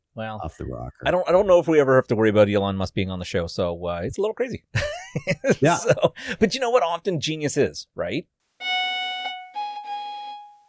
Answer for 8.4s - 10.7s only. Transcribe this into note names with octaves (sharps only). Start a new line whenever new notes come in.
F#5
G#5
G#5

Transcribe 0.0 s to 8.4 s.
Well, off the rocker. I don't. I don't know if we ever have to worry about Elon Musk being on the show. So uh, it's a little crazy. Yeah. So, but you know what? Often genius is right.